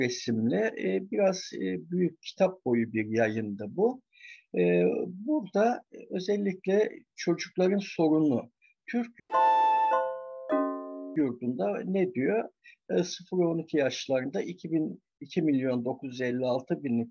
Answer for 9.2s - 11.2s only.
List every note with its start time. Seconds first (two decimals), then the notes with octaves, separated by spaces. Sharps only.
9.33 C5 E5 A5 C6
9.91 C5 E5 C6
10.49 C#4 F#4 A4 D#5